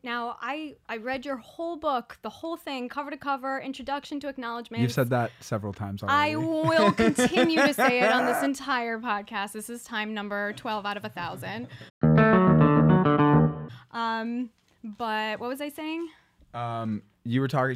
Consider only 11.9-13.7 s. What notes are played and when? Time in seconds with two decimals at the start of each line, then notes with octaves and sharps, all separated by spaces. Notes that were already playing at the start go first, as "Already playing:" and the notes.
12.03 D#2
12.18 A3
12.33 F#3
12.47 D#2
12.61 D3
12.76 D#2
12.90 F#3
13.05 D3
13.19 D3
13.33 D#2